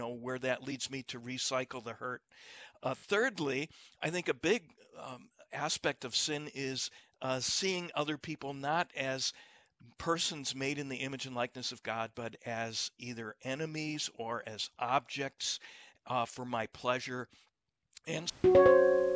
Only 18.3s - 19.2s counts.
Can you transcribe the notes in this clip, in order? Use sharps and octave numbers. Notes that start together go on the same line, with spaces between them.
F#4
C#5
C5